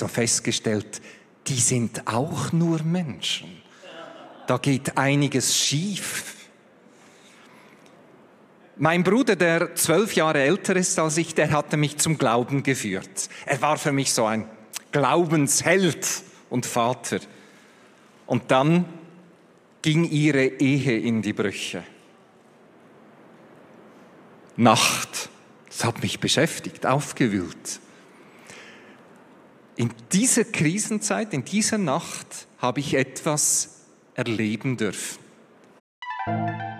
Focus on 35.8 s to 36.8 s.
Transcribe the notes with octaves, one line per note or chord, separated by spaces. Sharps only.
B5
A5
G5
A2 E3 F5
A5
G5